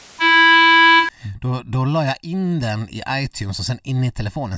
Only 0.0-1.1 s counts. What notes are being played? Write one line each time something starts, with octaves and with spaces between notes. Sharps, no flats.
E4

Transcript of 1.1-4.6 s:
Då, då la jag in den i iTunes och sen in i telefonen